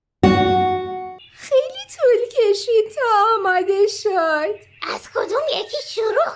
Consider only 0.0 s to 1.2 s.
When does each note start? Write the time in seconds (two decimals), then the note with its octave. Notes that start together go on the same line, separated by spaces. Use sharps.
0.23 F#4